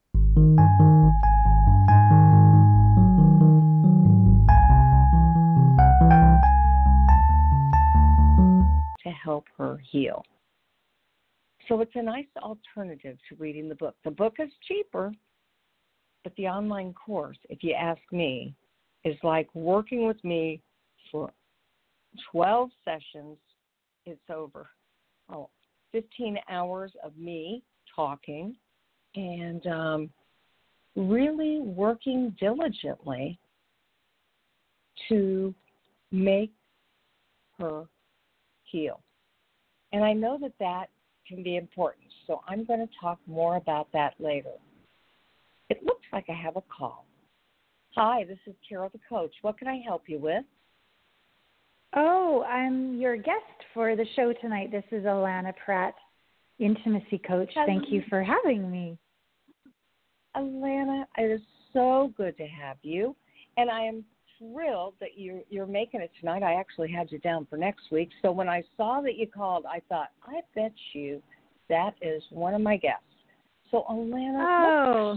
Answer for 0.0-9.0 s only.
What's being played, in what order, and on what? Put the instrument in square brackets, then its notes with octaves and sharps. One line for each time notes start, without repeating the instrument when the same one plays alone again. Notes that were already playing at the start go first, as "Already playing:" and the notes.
[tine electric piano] G#1
D#3
G2 G#5
D#3
G#1
G#1 G#5
G#1
G2
G#2 G#5
D#3
G#2
G#2
G#1
F#3
D#3
D#3
D#3
F#3
G#2
G#1
C2 G#5
C3
C2
E3
E3
C3
C2 F#5
E3
G5
C2
C2 G#5
C2
C2
D2 A5
D2
C#3
D2 A5
D2
D2
F#3
D2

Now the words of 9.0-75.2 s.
to help her heal. So it's a nice alternative to reading the book. The book is cheaper, but the online course, if you ask me, is like working with me for 12 sessions. It's over. Oh, 15 hours of me talking and um, really working diligently to make her heal. And I know that that can be important, so I'm going to talk more about that later. It looks like I have a call. Hi, this is Carol the coach. What can I help you with? Oh, I'm your guest for the show tonight. This is Allana Pratt, intimacy coach. Thank you for having me. Allana, it is so good to have you, and I am thrilled that you're you're making it tonight. I actually had you down for next week, so when I saw that you called, I thought, I bet you that is one of my guests. So, Allana.